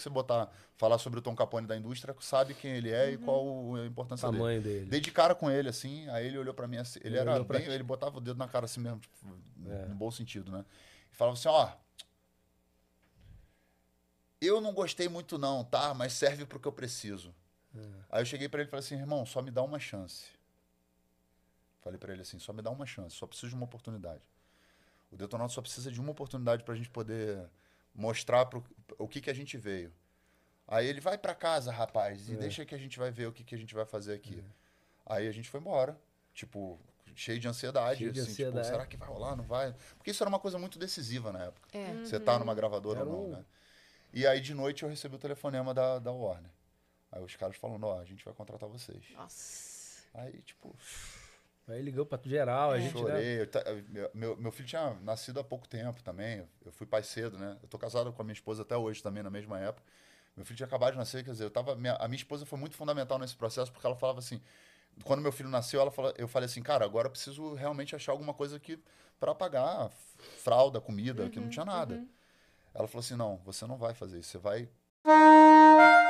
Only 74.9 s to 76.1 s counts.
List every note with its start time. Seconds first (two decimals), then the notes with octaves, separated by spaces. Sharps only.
75.07 D#4
75.78 F5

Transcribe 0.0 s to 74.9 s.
você botar falar sobre o Tom Capone da indústria sabe quem ele é e qual a importância O dele. tamanho dele. Dei de cara com ele, assim, aí ele olhou pra mim assim, ele, Ele era bem, ele botava o dedo na cara assim mesmo, tipo, É. no bom sentido, né? E falava assim, ó, eu não gostei muito não, tá? Mas serve pro que eu preciso. É. Aí eu cheguei pra ele e falei assim, irmão, só me dá uma chance. Falei pra ele assim, só me dá uma chance, só preciso de uma oportunidade. O Detonautas só precisa de uma oportunidade pra gente poder mostrar pro, o que que a gente veio. Aí ele vai pra casa, rapaz, e É. deixa que a gente vai ver o que que a gente vai fazer aqui. Aí a gente foi embora, tipo, cheio de ansiedade, Cheio de assim, ansiedade. tipo, será que vai rolar, não vai? Porque isso era uma coisa muito decisiva na época. É. Você tá numa gravadora Era ou não, um- né? E aí de noite eu recebi o telefonema da, da Warner. Aí os caras falando, ó, a gente vai contratar vocês. Nossa. Aí, tipo, Aí ligou pra geral, a gente, né? chorei. Eu meu- meu, filho tinha nascido há pouco tempo também. Eu fui pai cedo, né? Eu tô casado com a minha esposa até hoje também, na mesma época. Meu filho tinha acabado de nascer, quer dizer, eu tava. Minha, a minha esposa foi muito fundamental nesse processo, porque ela falava assim. Quando meu filho nasceu, ela fala, eu falei assim, cara, agora eu preciso realmente achar alguma coisa aqui para pagar fralda, comida, que não tinha nada. Ela falou assim, não, você não vai fazer isso, você vai,